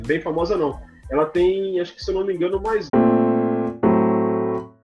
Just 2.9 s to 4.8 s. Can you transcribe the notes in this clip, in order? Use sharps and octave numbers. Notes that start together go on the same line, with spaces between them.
A#2 A3 C4
A2 F#3 A3 C4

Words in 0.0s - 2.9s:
bem famosa não. Ela tem, acho que se eu não me engano, mais